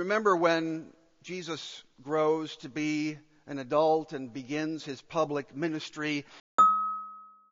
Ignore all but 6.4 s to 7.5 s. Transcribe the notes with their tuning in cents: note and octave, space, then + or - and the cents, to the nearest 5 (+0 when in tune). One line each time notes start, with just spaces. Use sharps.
D#6 +40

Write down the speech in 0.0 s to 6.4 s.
remember when Jesus grows to be an adult and begins his public ministry